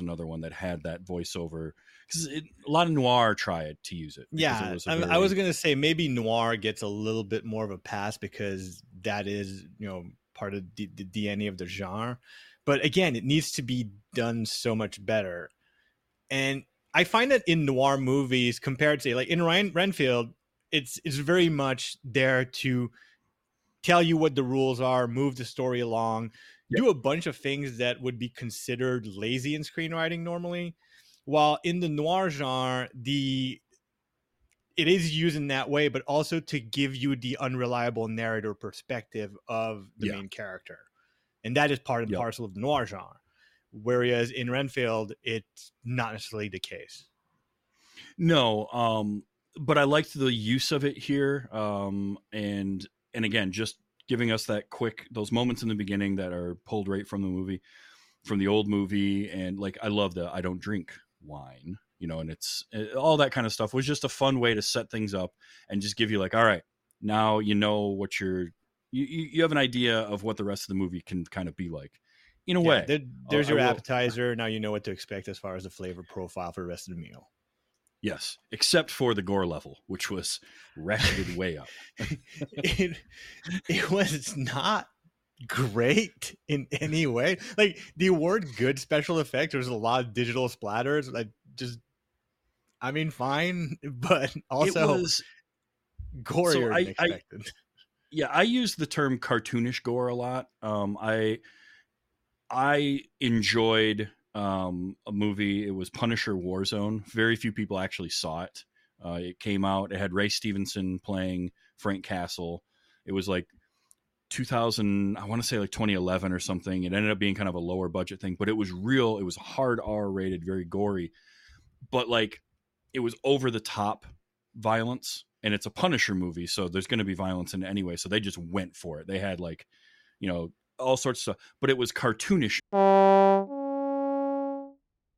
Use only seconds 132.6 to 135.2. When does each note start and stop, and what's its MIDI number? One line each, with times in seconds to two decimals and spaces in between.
132.74 133.39 55
133.49 134.71 61